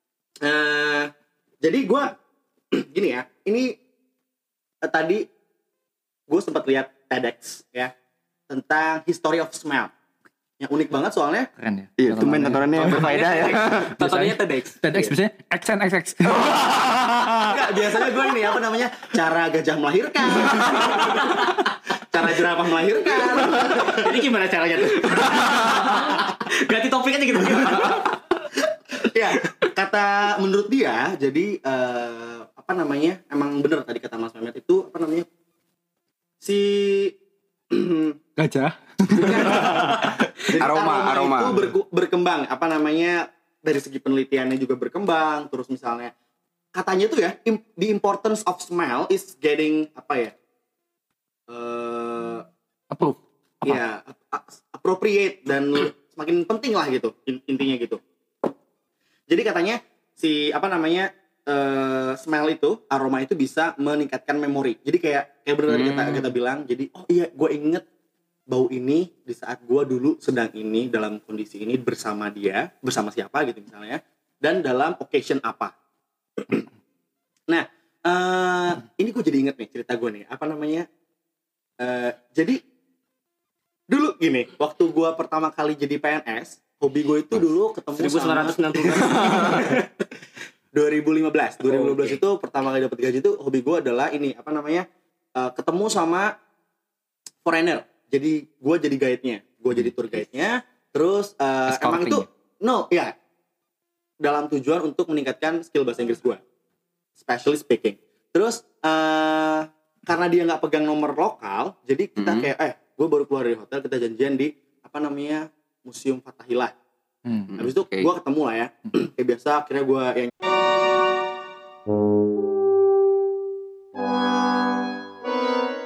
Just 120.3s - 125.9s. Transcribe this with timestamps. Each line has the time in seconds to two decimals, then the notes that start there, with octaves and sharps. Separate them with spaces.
120.43 F#4 D5 A#5
121.87 G#2
122.37 G4
123.96 G2 B3 G#5
125.24 B3 C4 D#4 A#4 B4 C#5